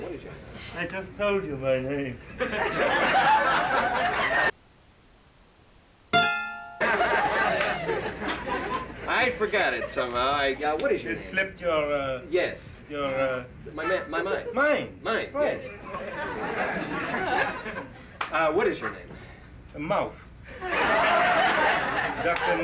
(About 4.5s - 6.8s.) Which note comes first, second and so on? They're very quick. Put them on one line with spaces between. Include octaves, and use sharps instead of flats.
F5 A5 G#5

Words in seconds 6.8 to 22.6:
I forgot it somehow. I, uh, what is your It name? slipped your uh, Yes, your uh, my, ma- my mind. mind. Mine, Right. yes. Uh, what is your name? A mouth. Dr.